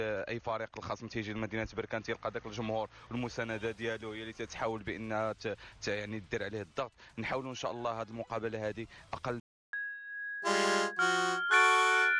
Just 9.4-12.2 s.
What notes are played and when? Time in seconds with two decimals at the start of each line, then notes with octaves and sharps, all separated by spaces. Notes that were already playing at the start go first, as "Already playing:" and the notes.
9.73 G#6
10.45 G3 G#3 F4
10.99 F3 F#4 F6
11.51 F#4 A4 C#6 F#6 A6 D7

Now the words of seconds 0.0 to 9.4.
أي فريق الخصم تيجي لمدينة بركان تلقى ذاك الجمهور المساندة ديالو هي اللي تتحاول بانها يعني دير عليه الضغط. نحاولوا إن شاء الله هذه المقابلة هذه أقل